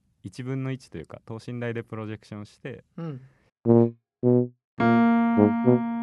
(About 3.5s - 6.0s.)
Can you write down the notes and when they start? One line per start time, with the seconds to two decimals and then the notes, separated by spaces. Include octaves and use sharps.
3.66 A#2
4.23 B2
4.79 A#2 A#3
5.37 G#2
5.65 B2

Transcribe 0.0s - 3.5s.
1分の1というか等身大でプロジェクションして、うん、